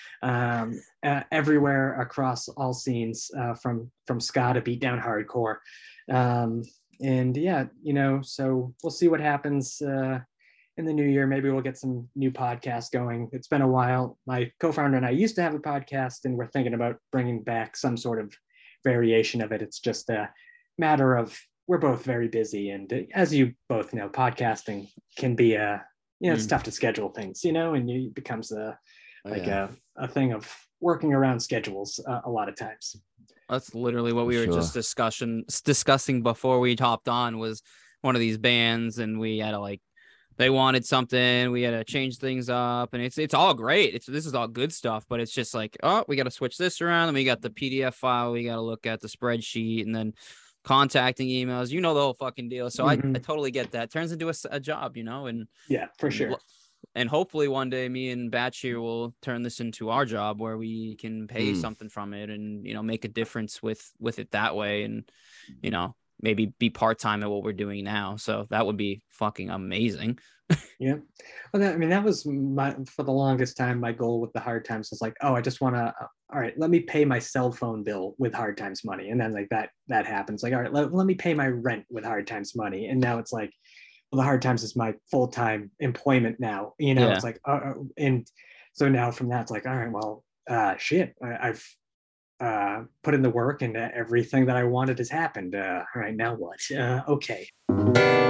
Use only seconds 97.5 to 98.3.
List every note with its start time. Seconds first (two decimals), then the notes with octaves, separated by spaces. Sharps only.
97.69 G2
97.77 G#2
97.86 B2
97.95 C3 D#3 B3 D4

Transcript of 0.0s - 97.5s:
um, everywhere across all scenes, from from ska to beat down hardcore. Um, and yeah, you know, so we'll see what happens in the new year. Maybe we'll get some new podcasts going. It's been a while. My co-founder and I used to have a podcast, and we're thinking about bringing back some sort of variation of it. It's just a matter of we're both very busy, and as you both know, podcasting can be a you know it's Mm. tough to schedule things, you know, and it becomes a Oh, like yeah. a, a thing of working around schedules uh, a lot of times. That's literally what we were just discussion discussing before we hopped on was one of these bands and we had to like they wanted something, we had to change things up and it's it's all great. It's this is all good stuff, but it's just like, oh, we got to switch this around and we got the PDF file, we got to look at the spreadsheet and then contacting emails, you know the whole fucking deal. So I, I Mhm. totally get that. turns into a job, you know, and Yeah, for sure. And hopefully one day me and Batch here will turn this into our job where we can pay Mm. something from it and you know make a difference with with it that way and you know maybe be part-time at what we're doing now so that would be fucking amazing Yeah. Well, that, I mean, that was my, for the longest time, my goal with the hard times was like, oh, I just want to, all right, let me pay my cell phone bill with hard times money. And then like that, that happens like, all right, let, let me pay my rent with hard times money. And now it's like, the hard times is my full-time employment now, you know, Yeah. it's like, uh, uh, and so now from that, it's like, all right, well, uh, shit, I, I've, uh, put in the work and uh, everything that I wanted has happened. Uh, all right, now what? Uh, okay.